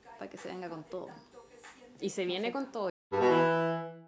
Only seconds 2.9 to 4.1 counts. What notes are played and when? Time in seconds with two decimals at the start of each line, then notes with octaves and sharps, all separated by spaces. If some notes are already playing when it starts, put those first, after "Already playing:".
3.11 G2
3.20 B2
3.28 E3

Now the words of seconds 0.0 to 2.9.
para que se venga con todo. Y se viene con todo.